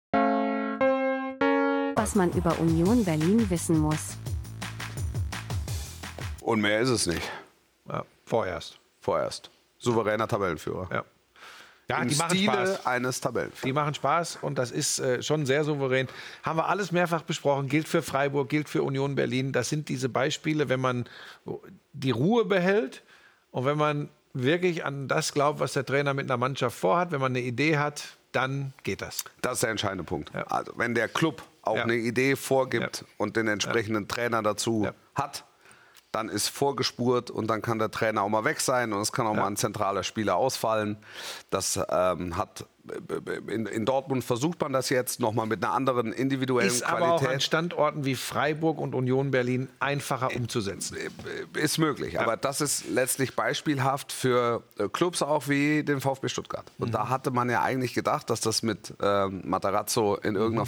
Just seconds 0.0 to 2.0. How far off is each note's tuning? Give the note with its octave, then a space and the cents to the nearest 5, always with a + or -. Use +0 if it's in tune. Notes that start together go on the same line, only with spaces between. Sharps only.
A3 -20 C#4 -40 F5 +0
C4 +15 C5 +30
C#4 +0 A#4 -15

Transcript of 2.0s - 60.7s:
was man über Union Berlin wissen muss. Und mehr ist es nicht. Ja, vorerst. Vorerst. Souveräner Tabellenführer. Ja. Ja, Im die machen Stile Spaß. eines Tabellenführers. Die machen Spaß und das ist äh, schon sehr souverän. Haben wir alles mehrfach besprochen. Gilt für Freiburg, gilt für Union Berlin. Das sind diese Beispiele, wenn man die Ruhe behält und wenn man wirklich an das glaubt, was der Trainer mit einer Mannschaft vorhat, wenn man eine Idee hat, dann geht das. Das ist der entscheidende Punkt. Ja. Also, wenn der Club auch Ja. eine Idee vorgibt Ja. und den entsprechenden Trainer dazu hat, dann ist vorgespurt und dann kann der Trainer auch mal weg sein und es kann auch Ja. mal ein zentraler Spieler ausfallen. Das ähm, hat in, in Dortmund versucht man das jetzt nochmal mit einer anderen individuellen Ist aber auch an Qualität. Standorten wie Freiburg und Union Berlin einfacher umzusetzen. ist möglich, aber das ist letztlich beispielhaft für äh, Clubs auch wie den VfB Stuttgart. Und Mhm. da hatte man ja eigentlich gedacht, dass das mit ähm, Matarazzo in irgendeiner Mhm.